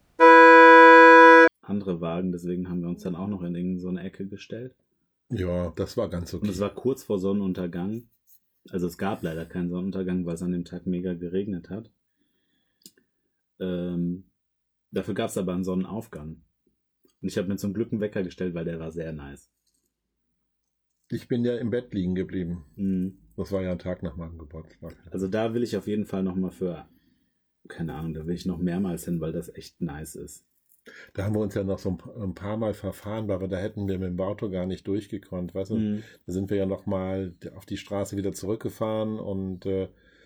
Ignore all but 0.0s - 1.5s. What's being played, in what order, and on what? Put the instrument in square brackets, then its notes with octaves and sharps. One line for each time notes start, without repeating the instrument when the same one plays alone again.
[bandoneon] E4 B4